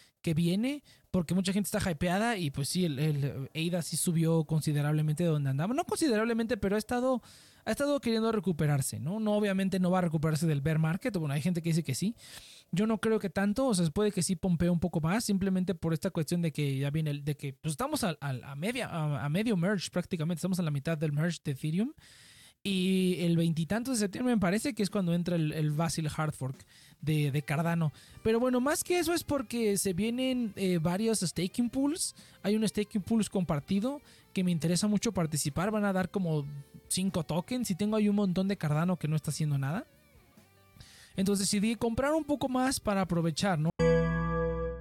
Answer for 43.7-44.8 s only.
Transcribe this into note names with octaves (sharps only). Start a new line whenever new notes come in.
B1 E3 B4 D6 G#6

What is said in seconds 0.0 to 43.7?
que viene, porque mucha gente está hypeada y pues sí, el, el ADA sí subió considerablemente de donde andaba. No considerablemente, pero ha estado, ha estado queriendo recuperarse, ¿no? No, obviamente no va a recuperarse del bear market, bueno, hay gente que dice que sí. Yo no creo que tanto, o sea, puede que sí pompee un poco más, simplemente por esta cuestión de que ya viene, el, de que pues estamos a, media, a medio merge prácticamente, estamos a la mitad del merge de Ethereum. Y el veintitantos de septiembre me parece que es cuando entra el, el Basil Hardfork de, de, Cardano. Pero bueno, más que eso es porque se vienen eh, varios staking pools. Hay un staking pools compartido que me interesa mucho participar. Van a dar como 5 tokens y tengo ahí un montón de Cardano que no está haciendo nada. Entonces decidí comprar un poco más para aprovechar, ¿no?